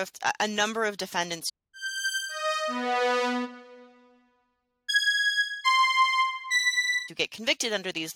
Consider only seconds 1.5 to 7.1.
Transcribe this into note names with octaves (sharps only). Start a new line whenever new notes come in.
G6
D#5
B3
G#6
C6
B6